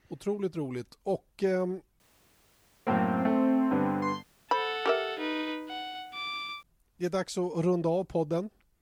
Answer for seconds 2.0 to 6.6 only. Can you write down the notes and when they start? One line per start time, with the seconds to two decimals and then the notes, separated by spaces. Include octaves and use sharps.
2.87 F#2 A2 A#3 C4
3.25 A3
3.71 G2 D3 B3
4.02 C6
4.51 A4 C5 F#5 B5
4.86 G4 A#4 E5
5.19 D#4 B4
5.69 F#5
6.14 D6